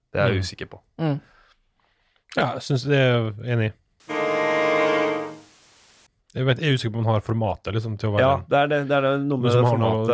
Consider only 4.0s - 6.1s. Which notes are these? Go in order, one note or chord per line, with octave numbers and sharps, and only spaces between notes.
A2 D3 D#3 G#3 A#3 D#4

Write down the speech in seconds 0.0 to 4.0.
Det er jeg usikker på. Ja, jeg syns det er enig.